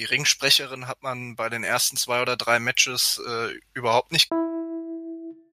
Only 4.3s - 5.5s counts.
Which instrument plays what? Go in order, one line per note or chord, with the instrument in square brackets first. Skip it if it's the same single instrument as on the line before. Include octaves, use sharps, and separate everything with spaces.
[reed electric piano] E4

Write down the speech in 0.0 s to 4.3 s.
Ringsprecherin hat man bei den ersten zwei oder drei Matches äh, überhaupt nicht